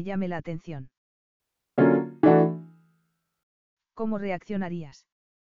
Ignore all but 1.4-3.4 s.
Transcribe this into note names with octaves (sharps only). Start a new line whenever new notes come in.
D3 F#3 A#3 C#4 F4
E3 A3 D4 F#4 A4